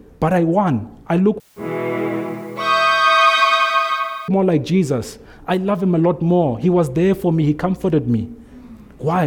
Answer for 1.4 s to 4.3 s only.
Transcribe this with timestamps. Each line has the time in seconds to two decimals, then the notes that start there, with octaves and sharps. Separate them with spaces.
1.59 B2 E3 G#3
2.60 E5 C#6 D#6 G6